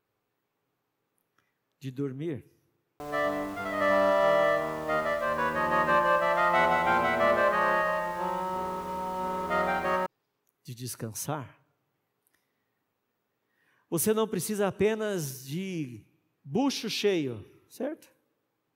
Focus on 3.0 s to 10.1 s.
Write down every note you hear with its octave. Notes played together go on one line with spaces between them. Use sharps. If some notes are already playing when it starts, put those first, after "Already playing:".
Already playing: D3
D5 E5
G2
G2 F5
E5
D#5
D5 E5
G3
D#3
D#2
D#2 D#5 F5
D5 E5
D#2 C5 D5
B4 C#5
F3 C#5 D#5
C#5 D#5
F3 C5 D5
C5 D5
F3 D5 E5
D#5 F5
E2 E5 F#5
E5 F#5
A#2 F5 G5
E5 F#5
G#3 D5 E5
C5 D5
F3 C#5 D#5
F3
F#3
E2
F#3
E2
F#3 D#5 F5
F5 G5
F#3 C#5 D#5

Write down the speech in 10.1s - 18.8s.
de descansar. Você não precisa apenas de bucho cheio, certo?